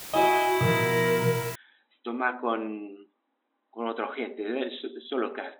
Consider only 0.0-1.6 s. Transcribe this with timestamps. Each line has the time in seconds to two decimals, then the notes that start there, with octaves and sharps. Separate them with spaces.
0.14 E4 F#4 D#5 G#5
0.61 B2 F3 A#4